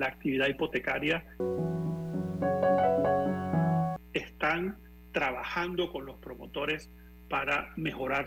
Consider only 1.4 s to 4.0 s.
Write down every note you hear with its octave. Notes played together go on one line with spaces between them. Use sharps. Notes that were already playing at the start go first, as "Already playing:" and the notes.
Already playing: F#2 F#4 B4
E3
E3
F#2
C#3 C#5 F#5
C#5 F#5
F#2
F#5
B4 E5
C#3
C#5 F#5
F#2
E3